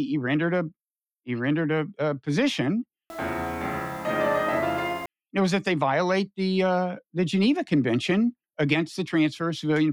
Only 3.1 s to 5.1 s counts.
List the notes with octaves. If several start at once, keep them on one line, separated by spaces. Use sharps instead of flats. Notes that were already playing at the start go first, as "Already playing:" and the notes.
Already playing: E4
E2 C#3 F3
C#2 C#3 F3
C#2 C#3 F3 D#4 D#5
D4 D5
D#4 D#5
F2 C#3 F3 E4 E5
F4 F5
F4 F5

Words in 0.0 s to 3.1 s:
He, he rendered a he rendered a, a position.